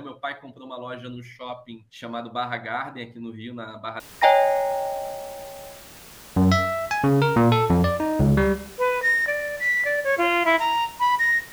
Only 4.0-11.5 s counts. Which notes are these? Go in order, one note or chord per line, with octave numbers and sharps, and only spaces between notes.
C#5 D#5 G5 G#5 A#5 A#6
F#2
E5
G#5
C#3
A#4
A#2
A4
F2
D5
D#4
C#2
G3
B4
A#6
D5
B6
D5
C#5
F4
E4
A#5
B5
A#6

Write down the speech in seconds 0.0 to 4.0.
Meu pai comprou uma loja no shopping chamado Barra Garden, aqui no Rio, na Barra